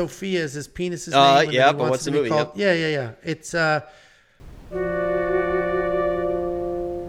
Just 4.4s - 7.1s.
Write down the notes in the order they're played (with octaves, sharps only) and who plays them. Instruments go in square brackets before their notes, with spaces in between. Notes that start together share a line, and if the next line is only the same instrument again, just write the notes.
[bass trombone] F3 [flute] F#4 [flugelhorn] D5